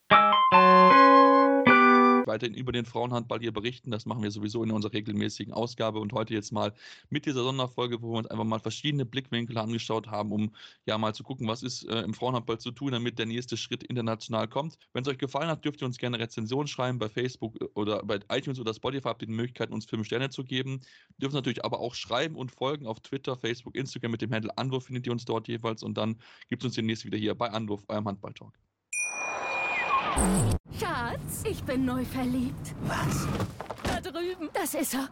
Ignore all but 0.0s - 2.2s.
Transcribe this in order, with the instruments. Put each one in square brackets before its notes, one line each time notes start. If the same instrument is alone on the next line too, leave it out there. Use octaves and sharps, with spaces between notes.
[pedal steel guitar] G#3 D6 E6
C6
[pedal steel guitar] F#3 A5 [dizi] C6
[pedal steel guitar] C#4 B4
[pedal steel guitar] B3 G4 F#6 [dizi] D6